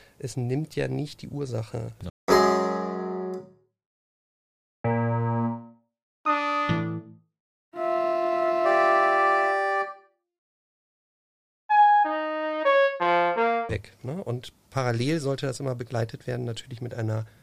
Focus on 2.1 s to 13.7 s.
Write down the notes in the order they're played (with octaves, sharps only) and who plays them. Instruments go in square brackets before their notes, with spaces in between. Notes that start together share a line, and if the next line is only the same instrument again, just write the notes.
[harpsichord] F#2 G#3 C6
[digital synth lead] A#2
[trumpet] D4 [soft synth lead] D#6
[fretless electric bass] A2 E3
[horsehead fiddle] F4 E5
[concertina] G4 D5
[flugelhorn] G#5
D#4
C#5
F3
A#3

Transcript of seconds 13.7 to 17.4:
weg. Ne? Und parallel sollte das immer begleitet werden, natürlich mit einer